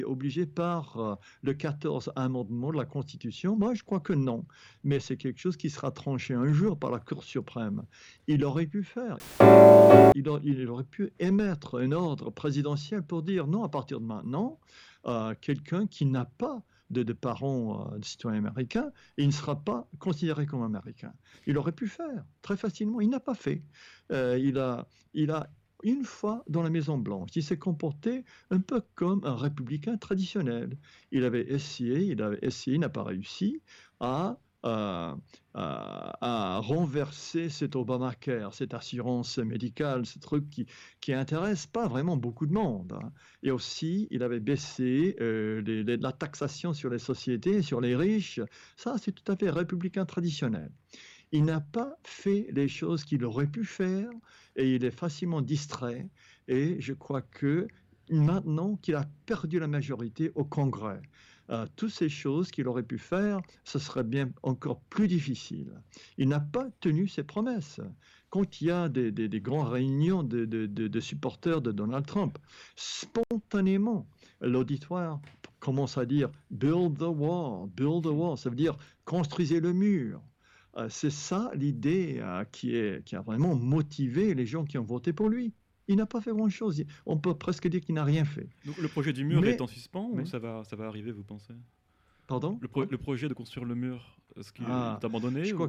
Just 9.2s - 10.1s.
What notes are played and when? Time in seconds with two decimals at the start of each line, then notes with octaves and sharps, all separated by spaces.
9.40 A2 D3 G3 C#4 F#4
9.90 A2 G3 C#4 F#4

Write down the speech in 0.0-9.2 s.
est obligé par euh, le 14 amendement de la Constitution? Moi, je crois que non. Mais c'est quelque chose qui sera tranché un jour par la Cour suprême. Il aurait pu faire,